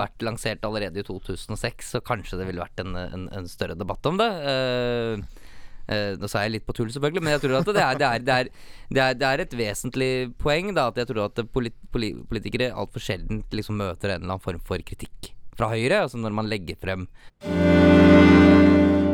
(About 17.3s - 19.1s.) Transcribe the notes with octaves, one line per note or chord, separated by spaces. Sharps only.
F2 G3 D4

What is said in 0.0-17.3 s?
vært lansert allerede i 2006, så kanskje det ville vært en, en, en større debatt om det. Uh, Uh, nå sa jeg litt på tull, selvfølgelig, men jeg tror at det er, det er, det er, det er, det er et vesentlig poeng. Da, at jeg tror at polit, politikere altfor sjelden liksom møter en eller annen form for kritikk fra Høyre. Altså når man legger frem